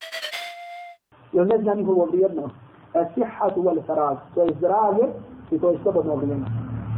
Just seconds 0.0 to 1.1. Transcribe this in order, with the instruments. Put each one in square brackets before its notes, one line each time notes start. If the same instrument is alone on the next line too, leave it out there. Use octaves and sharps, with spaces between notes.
[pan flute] E5
E5
D#5
F5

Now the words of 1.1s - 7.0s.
jer ne zna njihovo vrijednost e, sihatu wal faraz, to je zdravlje i to je slobodno vrijeme